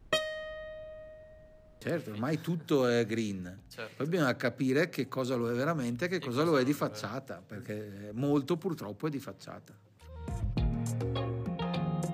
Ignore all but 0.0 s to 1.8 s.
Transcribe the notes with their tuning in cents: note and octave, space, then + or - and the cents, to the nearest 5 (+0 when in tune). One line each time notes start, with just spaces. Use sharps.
D#5 +5